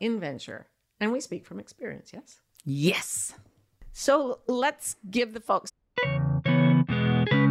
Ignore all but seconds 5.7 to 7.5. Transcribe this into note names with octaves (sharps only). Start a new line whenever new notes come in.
B4
E2 C#3 C#5
C#3 E3 B3 C#5
E2 B2 G#3 B3
G#4
C#3 G#3 C#4 B4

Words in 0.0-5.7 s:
adventure. And we speak from experience, yes? Yes. So let's give the folks